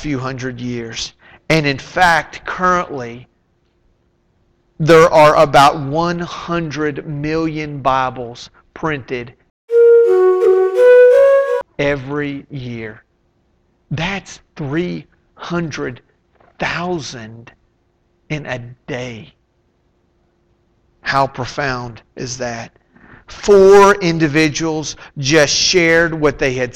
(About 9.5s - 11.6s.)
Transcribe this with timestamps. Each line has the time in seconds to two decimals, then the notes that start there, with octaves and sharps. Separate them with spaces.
9.70 A#4
10.05 F#4
10.40 A#4
10.44 F#4
10.76 B4
11.11 C#5
11.46 B4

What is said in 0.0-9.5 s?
few hundred years. And in fact, currently, there are about 100 million Bibles printed